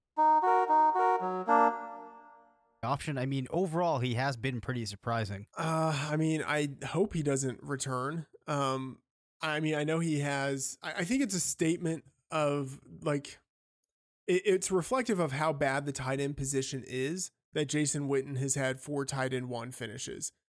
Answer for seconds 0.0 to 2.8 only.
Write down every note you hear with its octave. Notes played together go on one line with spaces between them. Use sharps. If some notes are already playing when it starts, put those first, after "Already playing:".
D#4
F#4 A#4
D#4
F#4 A#4
F#3
A#3 D4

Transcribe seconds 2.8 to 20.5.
option? I mean, overall, he has been pretty surprising. Uh, I mean, I hope he doesn't return. Um, I mean, I know he has. I, I think it's a statement of like, it, it's reflective of how bad the tight end position is that Jason Witten has had four tight end one finishes.